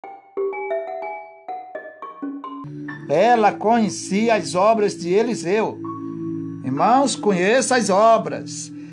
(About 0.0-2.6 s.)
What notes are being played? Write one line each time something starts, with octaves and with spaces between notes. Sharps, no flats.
G5
G4
G#5
E5
F#5
G#5
F#5
D#5
C#6
C#4
C6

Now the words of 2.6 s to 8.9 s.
Ela conhecia as obras de Eliseu. Irmãos, conheça as obras.